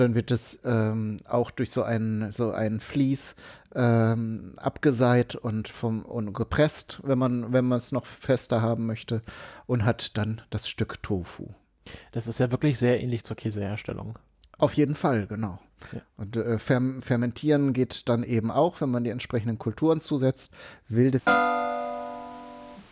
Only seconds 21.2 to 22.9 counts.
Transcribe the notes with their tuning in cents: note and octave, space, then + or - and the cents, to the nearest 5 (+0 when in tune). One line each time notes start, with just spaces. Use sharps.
B3 +0 D4 +0 F5 +0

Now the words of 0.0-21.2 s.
dann wird es ähm, auch durch so ein, so ein Vlies ähm, abgeseit und, vom, und gepresst, wenn man, wenn man es noch fester haben möchte und hat dann das Stück Tofu. Das ist ja wirklich sehr ähnlich zur Käseherstellung. Auf jeden Fall, genau. Ja. Und äh, Fermentieren geht dann eben auch, wenn man die entsprechenden Kulturen zusetzt. Wilde